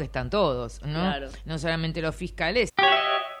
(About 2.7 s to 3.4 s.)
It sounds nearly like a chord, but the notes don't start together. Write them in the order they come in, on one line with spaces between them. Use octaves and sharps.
G4 C#5 F#4 E5 D#5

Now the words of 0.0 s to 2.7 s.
están todos, ¿no? Claro. No solamente los fiscales,